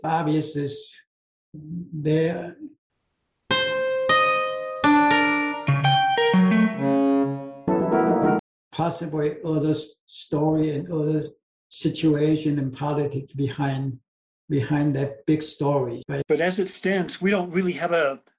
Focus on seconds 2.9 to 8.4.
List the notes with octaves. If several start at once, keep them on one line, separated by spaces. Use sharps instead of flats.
C5
D#5
D4
A#4
C#3
G5
A#4
F#3
A3
C#3
E3 F#3 B3 C#4 E4 A4
F#3 G3 E4
A3 B3 E4 F#4 A#4
F3 F#3 A3 A#3 D#4 E4
D3 D#3 F3 G#3 F#4 A#4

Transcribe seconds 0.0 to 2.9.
Obviously, there